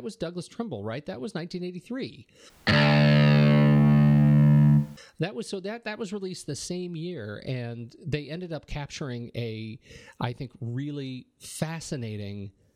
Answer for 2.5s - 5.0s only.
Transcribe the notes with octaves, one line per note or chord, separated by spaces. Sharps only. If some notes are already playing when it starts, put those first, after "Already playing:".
D2 G#2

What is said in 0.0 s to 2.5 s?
was Douglas Trumbull, right? That was 1983.